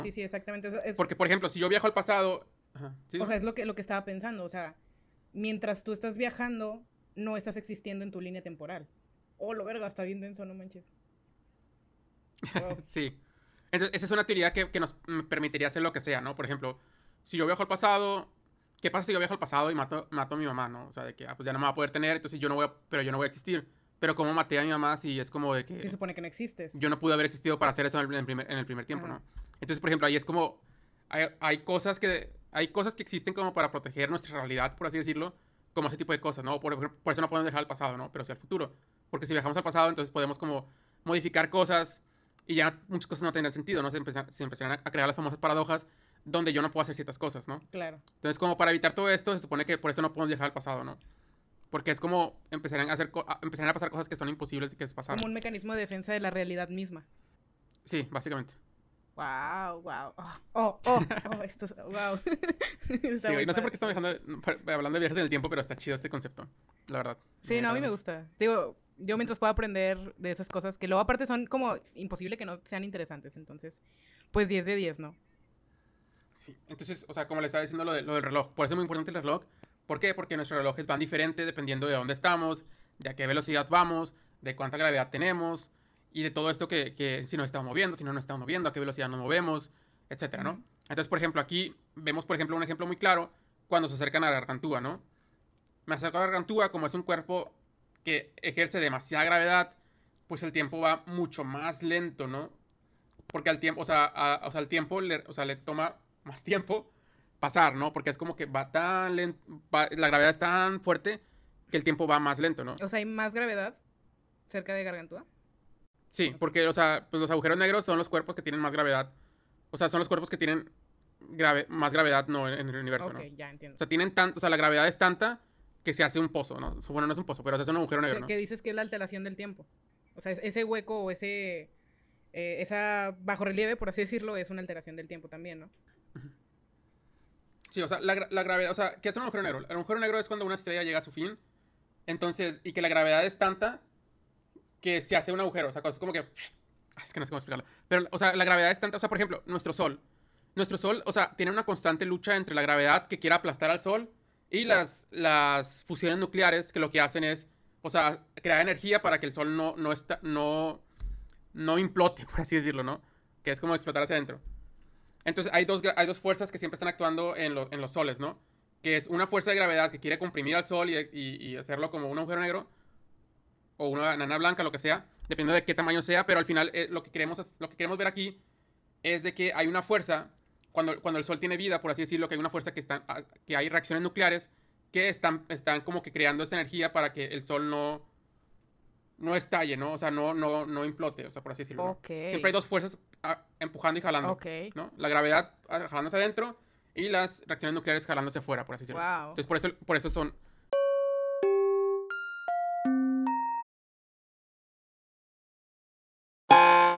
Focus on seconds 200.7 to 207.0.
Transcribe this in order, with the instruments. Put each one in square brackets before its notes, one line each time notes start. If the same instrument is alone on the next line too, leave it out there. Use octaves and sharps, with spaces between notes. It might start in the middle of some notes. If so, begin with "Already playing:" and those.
[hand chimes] C#5
G4
F6
F5
C4
A#5
[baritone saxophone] F3 [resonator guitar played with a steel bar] G#5